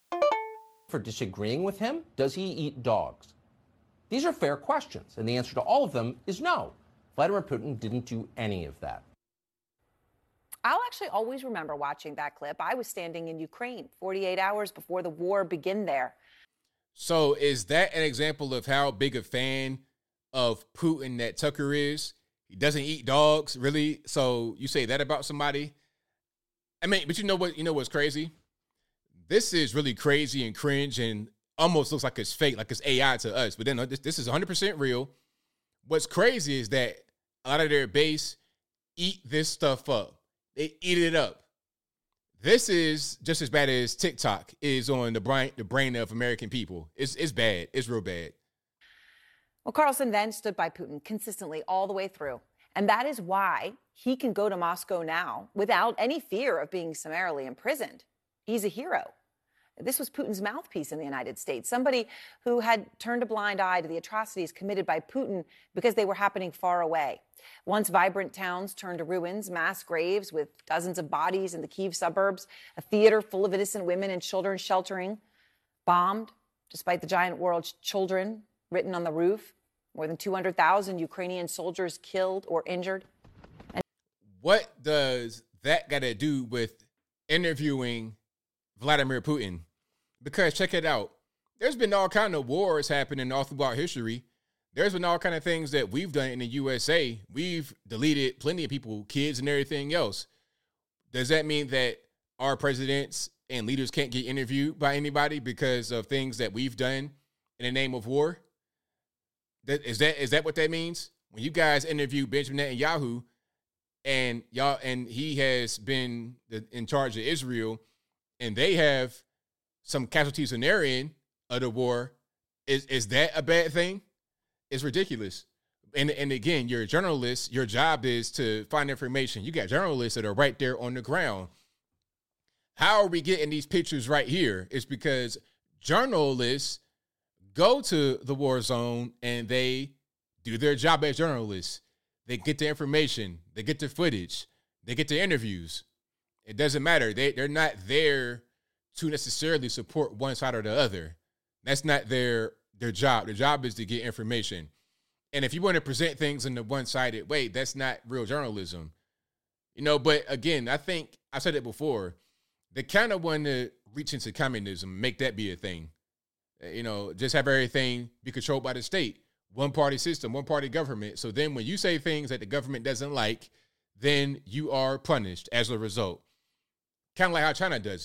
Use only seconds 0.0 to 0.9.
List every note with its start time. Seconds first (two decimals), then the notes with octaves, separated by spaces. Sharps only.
0.12 F4
0.22 D5
0.31 A4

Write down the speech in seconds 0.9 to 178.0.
for disagreeing with him? Does he eat dogs? These are fair questions, and the answer to all of them is no. Vladimir Putin didn't do any of that. I'll actually always remember watching that clip. I was standing in Ukraine 48 hours before the war began there. So, is that an example of how big a fan of Putin that Tucker is. He doesn't eat dogs, really. So you say that about somebody? I mean, but you know what? You know what's crazy? This is really crazy and cringe, and almost looks like it's fake, like it's AI to us. But then uh, this, this is 100 percent real. What's crazy is that a lot of their base eat this stuff up. They eat it up. This is just as bad as TikTok is on the brain, the brain of American people. It's it's bad. It's real bad. Well, Carlson then stood by Putin consistently all the way through. And that is why he can go to Moscow now without any fear of being summarily imprisoned. He's a hero. This was Putin's mouthpiece in the United States, somebody who had turned a blind eye to the atrocities committed by Putin because they were happening far away. Once vibrant towns turned to ruins, mass graves with dozens of bodies in the Kiev suburbs, a theater full of innocent women and children sheltering, bombed, despite the giant world's children written on the roof. More than 200,000 Ukrainian soldiers killed or injured. And- what does that got to do with interviewing Vladimir Putin? Because check it out. There's been all kind of wars happening all throughout history. There's been all kind of things that we've done in the USA. We've deleted plenty of people, kids, and everything else. Does that mean that our presidents and leaders can't get interviewed by anybody because of things that we've done in the name of war? That is that is that what that means? When you guys interview Benjamin Netanyahu, and y'all and he has been the, in charge of Israel, and they have some casualties in their end of the war. Is is that a bad thing? It's ridiculous. And and again, you're a journalist. Your job is to find information. You got journalists that are right there on the ground. How are we getting these pictures right here? It's because journalists go to the war zone and they do their job as journalists. They get the information, they get the footage, they get the interviews. It doesn't matter. They they're not there to necessarily support one side or the other. That's not their their job. Their job is to get information. And if you want to present things in a one-sided way, that's not real journalism. You know, but again, I think I said it before. They kind of want to reach into communism, make that be a thing. Eh, you know, just have everything be controlled by the state, one party system, one party government. So then when you say things that the government doesn't like, then you are punished as a result. Kind of like how China does